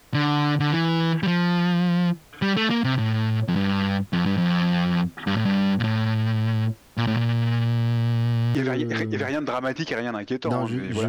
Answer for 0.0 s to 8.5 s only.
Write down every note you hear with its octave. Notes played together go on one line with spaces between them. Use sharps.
D3
D3
E3
G3
F3
G3
A3
A#3
C3
A2
F2
G2
F2
G2
F2
G2
A2
G2
A#2
A2
A#2
A2
A#2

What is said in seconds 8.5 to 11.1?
y avait, de- il y avait rien de dramatique et rien d'inquiétant. Non, je, mais je voilà.